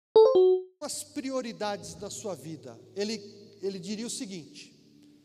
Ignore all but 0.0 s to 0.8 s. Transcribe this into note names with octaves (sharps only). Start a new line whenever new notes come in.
A4
C5
F#4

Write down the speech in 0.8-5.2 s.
as prioridades da sua vida? Ele, ele diria o seguinte: